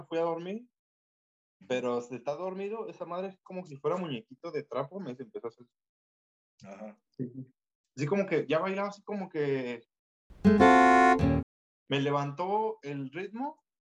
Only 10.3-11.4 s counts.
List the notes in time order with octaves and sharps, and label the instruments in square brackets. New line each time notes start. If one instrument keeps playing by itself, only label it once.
[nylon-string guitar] G#3 A3
[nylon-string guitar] C4 A4 [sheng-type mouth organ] F4 F#4
[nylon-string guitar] D#2 A#2 C#4